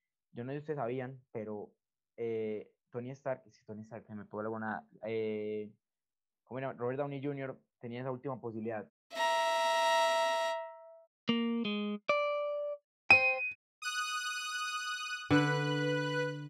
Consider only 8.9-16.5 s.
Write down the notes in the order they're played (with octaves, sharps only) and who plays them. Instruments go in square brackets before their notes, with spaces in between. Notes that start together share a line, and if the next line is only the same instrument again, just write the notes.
[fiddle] E5 A#5
[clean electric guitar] A#3
G#3
D5
[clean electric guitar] C5 G5 [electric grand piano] D#7
[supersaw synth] D#6 F#6
[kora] D3 [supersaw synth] B4 F#6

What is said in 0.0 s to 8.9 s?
yo no sé si ustedes sabían, pero eh, Tony Stark, si Tony Stark, que me puedo alguna, eh. Robert Downey Jr. tenía esa última posibilidad.